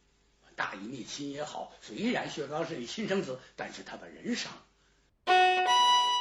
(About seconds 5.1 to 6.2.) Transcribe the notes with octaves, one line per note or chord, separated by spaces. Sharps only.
F#4
B5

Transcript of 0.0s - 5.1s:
大义灭亲也好，虽然薛刚是你亲生子，但是他把人伤，